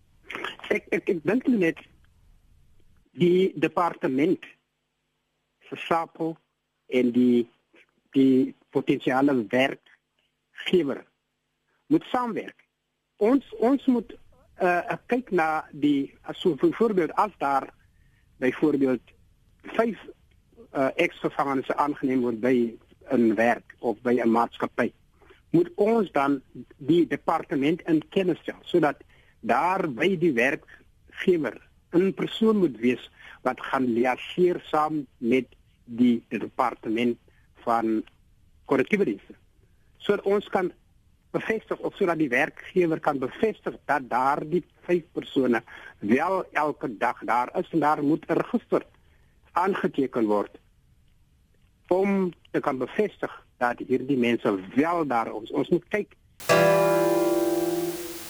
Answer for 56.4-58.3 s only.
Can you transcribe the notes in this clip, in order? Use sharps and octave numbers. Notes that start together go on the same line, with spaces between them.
E3 G3 F4